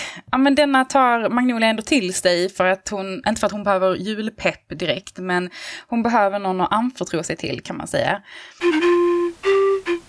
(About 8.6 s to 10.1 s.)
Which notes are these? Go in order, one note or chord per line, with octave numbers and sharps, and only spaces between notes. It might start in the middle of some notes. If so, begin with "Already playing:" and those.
F4
D#4
F4
G4
F4